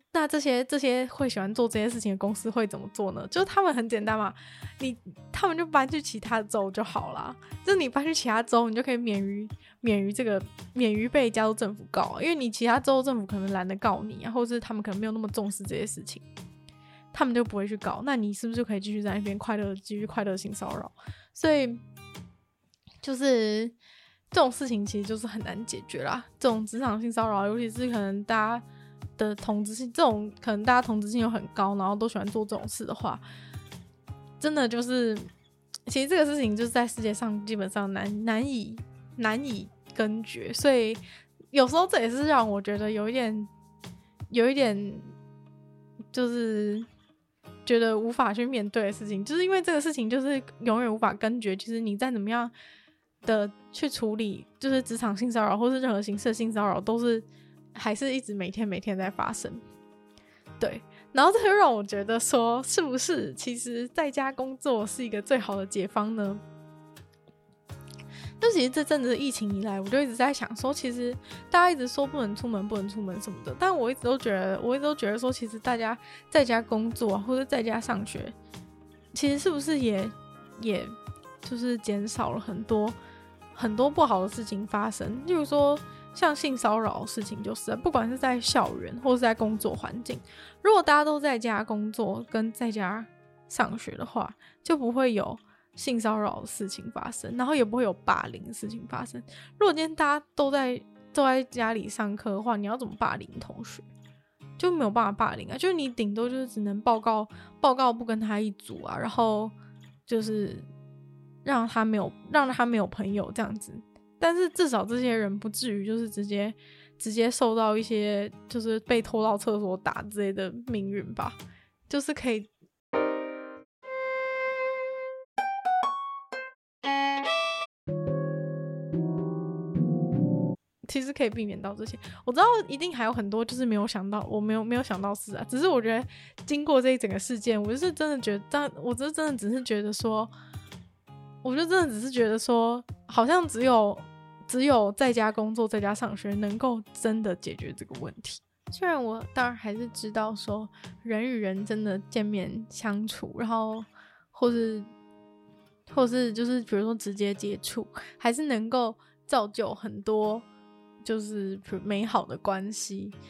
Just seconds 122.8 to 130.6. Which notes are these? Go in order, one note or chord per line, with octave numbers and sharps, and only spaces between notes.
C4 D#4 G4 A#4 C5 D5
C5
G5
F#5
C#6
C5
C#4
E5 D6
D#3 G3 F4 C#5
D#3 C4 G4 C5 C#5
E3 F3 D#4 E4 F#4
G4
D3 D#3 F3 F#3 A#3 B3
B2 D#3 E3 F#3 C4 D4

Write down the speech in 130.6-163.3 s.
其实可以避免到这些，我知道一定还有很多，就是没有想到，我没有没有想到是啊。只是我觉得经过这一整个事件，我就是真的觉得，但我这真的只是觉得说，我就真的只是觉得说，好像只有只有在家工作、在家上学，能够真的解决这个问题。虽然我当然还是知道说，人与人真的见面相处，然后或是或是就是比如说直接接触，还是能够造就很多。就是美好的关系，